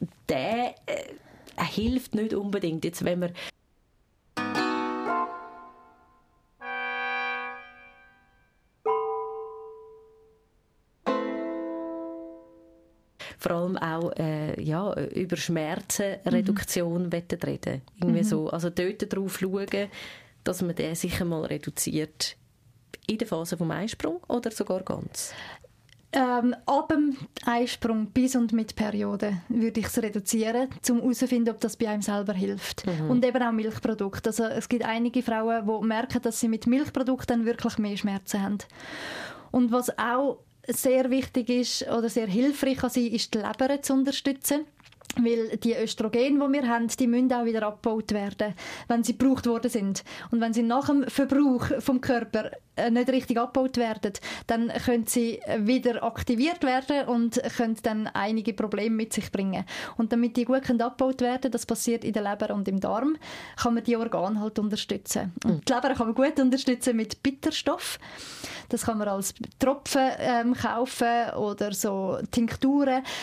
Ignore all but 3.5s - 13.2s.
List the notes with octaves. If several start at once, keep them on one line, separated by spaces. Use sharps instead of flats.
G#2 B3
B3 D#4 F#4 A5 E6
A4 F5 C6
B3 C#5 G5
A4 G5 B5 C6
A3 C4 E4 B4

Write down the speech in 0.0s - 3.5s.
der... Äh, hilft nicht unbedingt, jetzt wenn wir